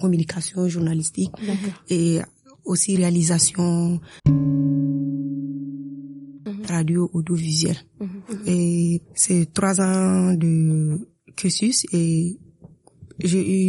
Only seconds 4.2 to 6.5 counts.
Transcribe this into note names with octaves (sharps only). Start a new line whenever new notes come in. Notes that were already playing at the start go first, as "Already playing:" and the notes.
D3 C#4